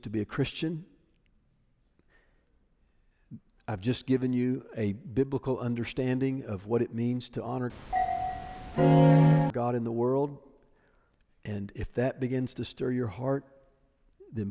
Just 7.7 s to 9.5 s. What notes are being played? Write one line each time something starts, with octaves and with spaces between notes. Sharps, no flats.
F5 F#5
D#3 A#3 C#4 F#4 C5 F5